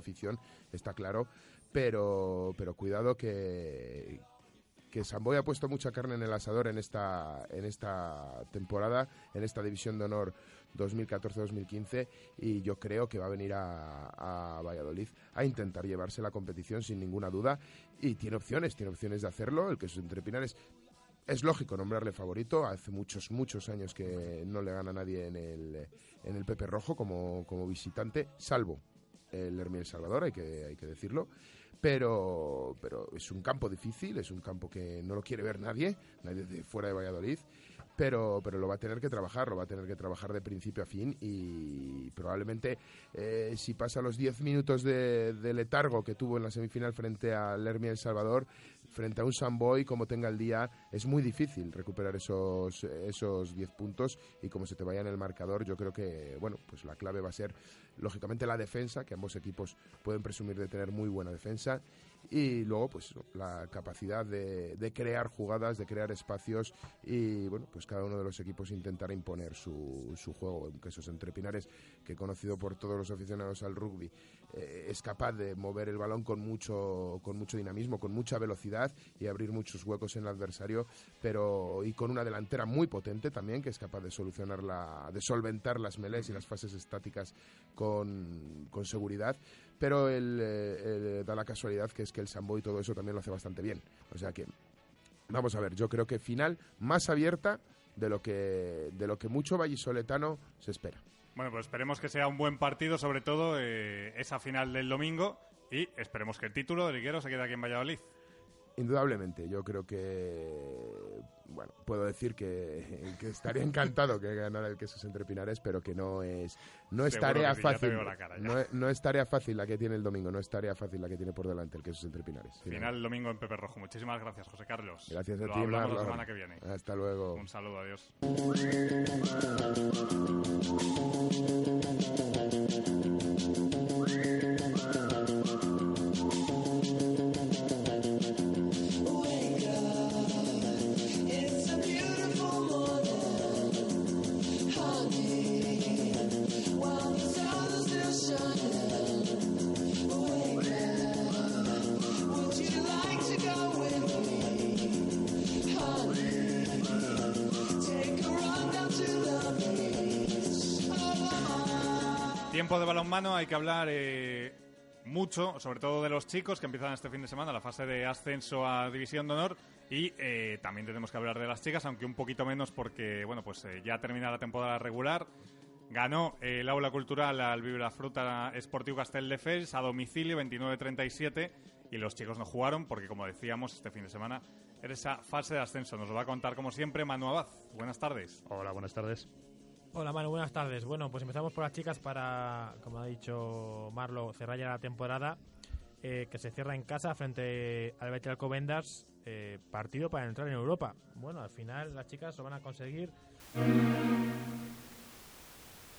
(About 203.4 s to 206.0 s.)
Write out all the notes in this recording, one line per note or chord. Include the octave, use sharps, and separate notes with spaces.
B2 A#3 D#4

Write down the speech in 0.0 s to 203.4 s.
afición está claro pero pero cuidado que que Samboy ha puesto mucha carne en el asador en esta en esta temporada en esta división de honor 2014-2015 y yo creo que va a venir a, a, Valladolid a intentar llevarse la competición sin ninguna duda y tiene opciones, tiene opciones de hacerlo, el que es entre Pinares es lógico nombrarle favorito. Hace muchos, muchos años que no le gana nadie en el, en el Pepe Rojo como, como visitante, salvo el Hermiel Salvador, hay que, hay que decirlo. Pero, pero es un campo difícil, es un campo que no lo quiere ver nadie, nadie de fuera de Valladolid pero, pero lo va a tener que trabajar, lo va a tener que trabajar de principio a fin y probablemente eh, si pasa los 10 minutos de, letargo que tuvo en la semifinal frente al Hermia El Salvador, frente a un Samboy como tenga el día, es muy difícil recuperar esos, esos 10 puntos. Y como se te vaya en el marcador, yo creo que, bueno, pues la clave va a ser lógicamente la defensa, que ambos equipos pueden presumir de tener muy buena defensa y luego pues la capacidad de, de, crear jugadas, de crear espacios y bueno, pues cada uno de los equipos intentar imponer su, su juego, que esos entrepinares que conocido por todos los aficionados al rugby eh, es capaz de mover el balón con mucho con mucho dinamismo, con mucha velocidad y abrir muchos huecos en el adversario, pero y con una delantera muy potente también que es capaz de solucionar la de solventar las melés y las fases estáticas con, con seguridad pero el, da la casualidad que es que el sambo y todo eso también lo hace bastante bien. O sea que Vamos a ver, yo creo que final más abierta de lo que, de lo que mucho vallisoletano se espera. Bueno, pues esperemos que sea un buen partido, sobre todo eh, esa final del domingo, y esperemos que el título de Liguero se quede aquí en Valladolid. Indudablemente, yo creo que, bueno, puedo decir que, que estaría encantado que ganara el Quesos entre Pinares, pero que no es, no es Seguro tarea sí, fácil. no, es, no es tarea fácil la que tiene el domingo, no es tarea fácil la que tiene por delante el Quesos entre Pinares. Final el domingo en Pepe Rojo. Muchísimas gracias, José Carlos. Gracias a Lo ti, hablamos la Marlon. semana que viene. Hasta luego. Un saludo, adiós. Tiempo de balonmano, hay que hablar eh, mucho, sobre todo de los chicos que empiezan este fin de semana la fase de ascenso a División de Honor y eh, también tenemos que hablar de las chicas, aunque un poquito menos porque bueno pues eh, ya termina la temporada regular. Ganó eh, el aula cultural al Vibra Fruta Esportiu Castelldefels a domicilio 29-37 y los chicos no jugaron porque como decíamos este fin de semana era esa fase de ascenso. Nos lo va a contar como siempre Manu Abad. Buenas tardes. Hola, buenas tardes. Hola Manu, buenas tardes. Bueno, pues empezamos por las chicas para, como ha dicho Marlo, cerrar ya la temporada, eh, que se cierra en casa frente al Betis Alcobendas, eh, partido para entrar en Europa. Bueno, al final las chicas lo van a conseguir,